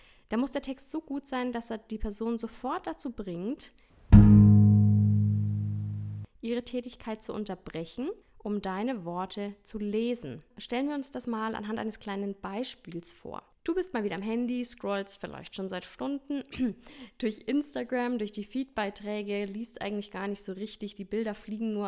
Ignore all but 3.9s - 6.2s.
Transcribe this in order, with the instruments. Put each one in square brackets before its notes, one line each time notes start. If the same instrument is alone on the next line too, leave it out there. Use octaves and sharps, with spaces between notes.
[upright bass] G#2 D#3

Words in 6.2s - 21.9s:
ihre Tätigkeit zu unterbrechen um deine Worte zu lesen. Stellen wir uns das mal anhand eines kleinen Beispiels vor. Du bist mal wieder am Handy, scrollst vielleicht schon seit Stunden durch Instagram, durch die Feedbeiträge, liest eigentlich gar nicht so richtig, die Bilder fliegen nur